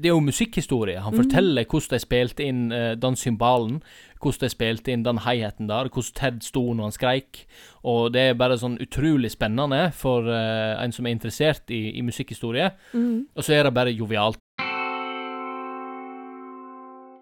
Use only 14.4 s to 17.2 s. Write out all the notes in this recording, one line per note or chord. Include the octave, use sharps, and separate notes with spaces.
C4 F#4 A4